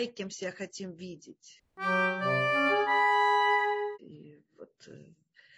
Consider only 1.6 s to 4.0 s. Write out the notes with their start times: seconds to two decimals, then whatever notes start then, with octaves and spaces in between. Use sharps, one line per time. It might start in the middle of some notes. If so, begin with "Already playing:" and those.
1.79 F#3 G4
2.21 C3 D5
2.52 C#4
2.69 G#4
2.88 B5